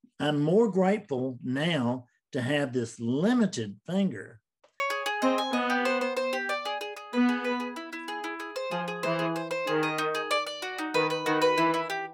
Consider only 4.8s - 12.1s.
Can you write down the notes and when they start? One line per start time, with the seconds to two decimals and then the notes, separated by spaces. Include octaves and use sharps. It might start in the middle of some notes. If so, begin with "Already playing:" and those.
Already playing: C#5
4.90 G#4
5.06 G#4
5.22 C4 D#5
5.38 G#5
5.53 B3 D#5
5.70 G4
5.85 C5
6.01 C5
6.17 C5
6.33 G4
6.49 D5
6.65 G#4
6.81 G#4
6.96 G#4
7.13 B3 B4
7.29 G#4
7.44 B4
7.60 G#4
7.76 E4
7.93 E4
8.08 G#4
8.24 E4
8.40 G#4
8.56 C5
8.71 F3 G#4
8.88 G#4
9.03 E3 C5
9.19 G#4
9.36 C5
9.51 C5
9.67 D#3 G#4
9.83 D#5
9.98 D#4
10.15 G#4
10.31 D5
10.47 D5
10.62 F#4
10.78 D#4
10.94 D#3 B4
11.10 B4
11.26 D#3 F#4
11.42 B4
11.58 E3 E4
11.74 E4
11.90 G4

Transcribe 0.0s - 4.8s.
I'm more grateful now to have this limited finger